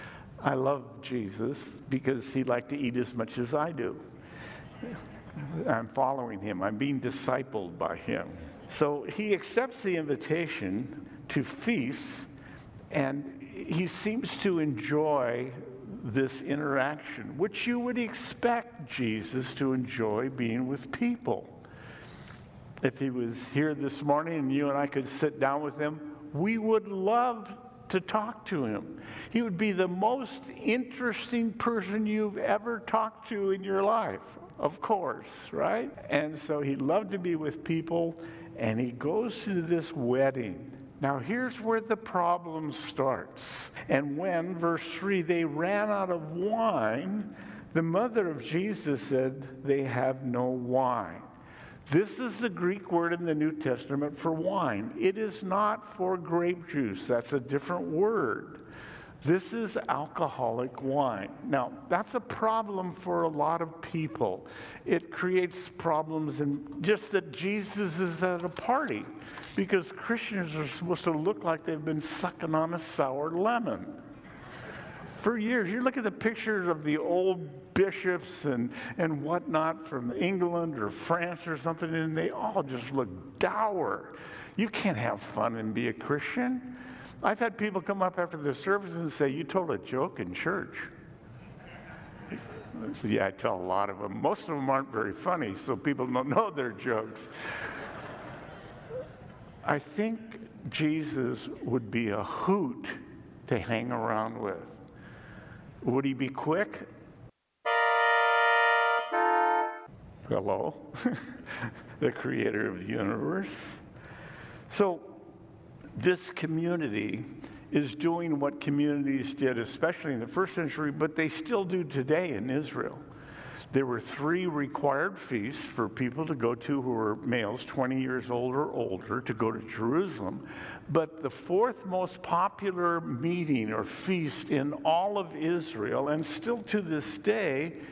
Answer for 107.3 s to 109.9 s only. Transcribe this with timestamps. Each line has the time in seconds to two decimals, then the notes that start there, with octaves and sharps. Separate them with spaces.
107.66 A#4 D5 D#5 F5 B5
109.12 D#4 F4 A4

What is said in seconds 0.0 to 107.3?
I love Jesus because he liked to eat as much as I do. I'm following him, I'm being discipled by him. So he accepts the invitation to feast, and he seems to enjoy this interaction, which you would expect Jesus to enjoy being with people. If he was here this morning and you and I could sit down with him, we would love to talk to him. He would be the most interesting person you've ever talked to in your life, of course, right? And so he loved to be with people, and he goes to this wedding. Now, here's where the problem starts. And when, verse 3, they ran out of wine, the mother of Jesus said, They have no wine. This is the Greek word in the New Testament for wine. It is not for grape juice, that's a different word. This is alcoholic wine. Now, that's a problem for a lot of people. It creates problems in just that Jesus is at a party because Christians are supposed to look like they've been sucking on a sour lemon for years. You look at the pictures of the old bishops and, and whatnot from England or France or something, and they all just look dour. You can't have fun and be a Christian. I've had people come up after the service and say, You told a joke in church. I said, Yeah, I tell a lot of them. Most of them aren't very funny, so people don't know they're jokes. I think Jesus would be a hoot to hang around with. Would he be quick?